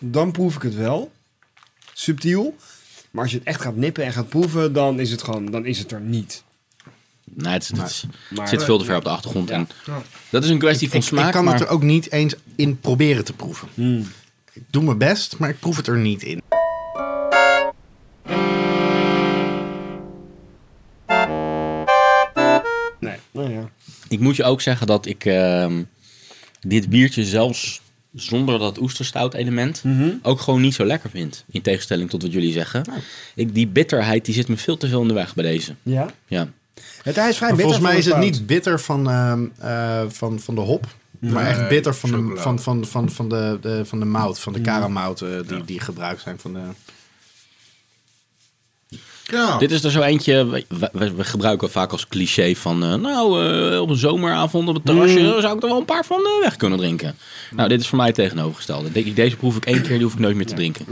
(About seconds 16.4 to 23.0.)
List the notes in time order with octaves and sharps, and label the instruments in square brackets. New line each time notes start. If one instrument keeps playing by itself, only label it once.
[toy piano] E5 [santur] B5
[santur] C#4 D5
[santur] G#4 F#5 A#5 [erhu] C#5 [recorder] F5
[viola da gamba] D3 F3 G3
[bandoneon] F#3 A3 F5 A5
D#2
C5 D5 G5
C3 D4 E4 A5 E6
A#4